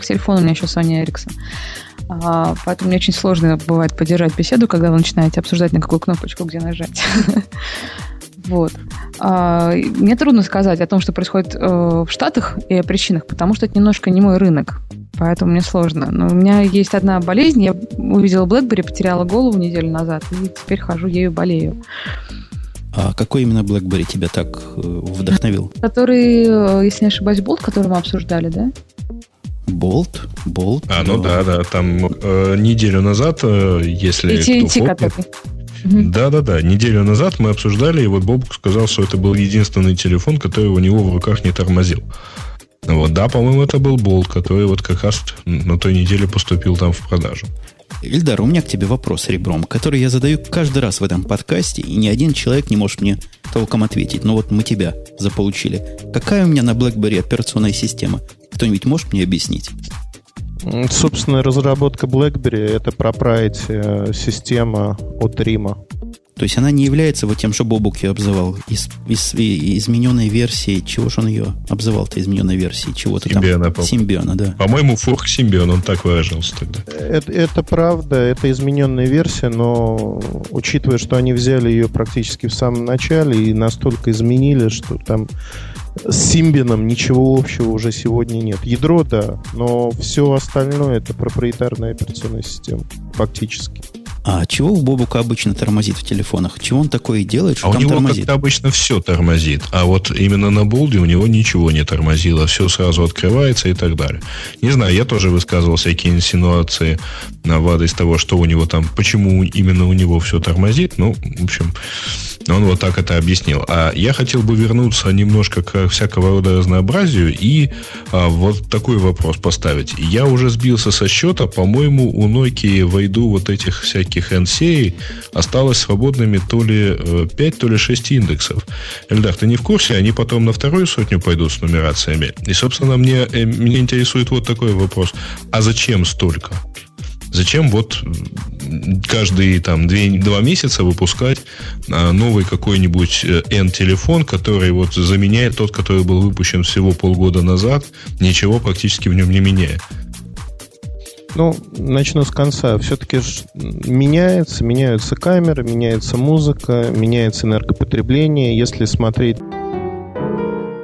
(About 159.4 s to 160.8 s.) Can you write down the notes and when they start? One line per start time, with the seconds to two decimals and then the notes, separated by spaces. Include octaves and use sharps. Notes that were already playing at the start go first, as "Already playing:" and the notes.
Already playing: E3 G3
159.52 G4
159.73 F#2 F#4
160.15 D3 F3 G#3 B4
160.38 A#4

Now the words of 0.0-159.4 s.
телефон у меня еще Sony Ericsson. А, поэтому мне очень сложно бывает поддержать беседу, когда вы начинаете обсуждать, на какую кнопочку где нажать. Вот. А, мне трудно сказать о том, что происходит э, в Штатах и о причинах, потому что это немножко не мой рынок. Поэтому мне сложно. Но у меня есть одна болезнь. Я увидела BlackBerry, потеряла голову неделю назад, и теперь хожу ею болею. А какой именно BlackBerry тебя так э, вдохновил? Который, э, если не ошибаюсь, Болт, который мы обсуждали, да? Болт? Болт? А, ну да, да. Там э, неделю назад, э, если AT&T. Да-да-да. Неделю назад мы обсуждали, и вот Бобук сказал, что это был единственный телефон, который у него в руках не тормозил. Вот, да, по-моему, это был болт, который вот как раз на той неделе поступил там в продажу. Ильдар, у меня к тебе вопрос ребром, который я задаю каждый раз в этом подкасте, и ни один человек не может мне толком ответить. Но вот мы тебя заполучили. Какая у меня на BlackBerry операционная система? Кто-нибудь может мне объяснить? Собственно, разработка BlackBerry— это proprietary э, система от Рима. То есть она не является вот тем, что Бобук ее обзывал, из, из, из измененной версии, чего же он ее обзывал-то, измененной версии, чего-то Симбиона, там. Симбиона, да. По-моему, форк Симбион, он так выражался тогда. Это, это правда, это измененная версия, но учитывая, что они взяли ее практически в самом начале и настолько изменили, что там с Симбином ничего общего уже сегодня нет. Ядро, да, но все остальное это проприетарная операционная система, фактически. А чего у Бобука обычно тормозит в телефонах? Чего он такое делает, что а там у него тормозит? как обычно все тормозит. А вот именно на болде у него ничего не тормозило. Все сразу открывается и так далее. Не знаю, я тоже высказывал всякие инсинуации на в адрес того, что у него там, почему именно у него все тормозит. Ну, в общем, он вот так это объяснил. А я хотел бы вернуться немножко к всякого рода разнообразию и а, вот такой вопрос поставить. Я уже сбился со счета, по-моему, у Nokia войду вот этих всяких NCA осталось свободными то ли 5, э, то ли 6 индексов. Эльдар, ты не в курсе? Они потом на вторую сотню пойдут с нумерациями. И, собственно, мне, э, меня интересует вот такой вопрос. А зачем столько? Зачем вот каждые там две, два месяца выпускать а, новый какой-нибудь э, N-телефон, который вот заменяет тот, который был выпущен всего полгода назад, ничего практически в нем не меняя? Ну, начну с конца. Все-таки меняется, меняются камеры, меняется музыка, меняется энергопотребление. Если смотреть